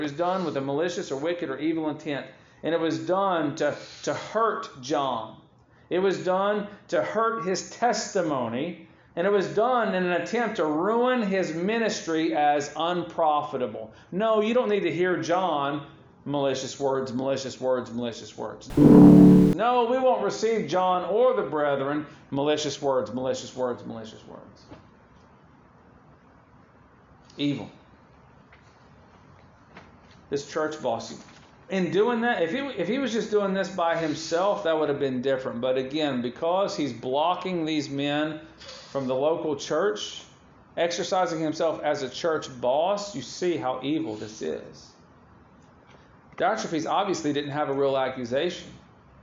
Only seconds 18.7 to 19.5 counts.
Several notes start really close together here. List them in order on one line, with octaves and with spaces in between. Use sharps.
D3 B3 A3 F#3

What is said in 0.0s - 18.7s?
It was done with a malicious or wicked or evil intent. and it was done to, to hurt John. It was done to hurt his testimony, and it was done in an attempt to ruin his ministry as unprofitable. No, you don't need to hear John malicious words, malicious words, malicious words.